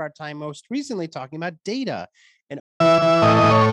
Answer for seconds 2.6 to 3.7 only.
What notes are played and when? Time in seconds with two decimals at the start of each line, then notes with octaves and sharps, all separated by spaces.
2.80 E3 E5
3.02 E3
3.22 A2 D#5
3.37 D#5
3.43 A2
3.51 C#5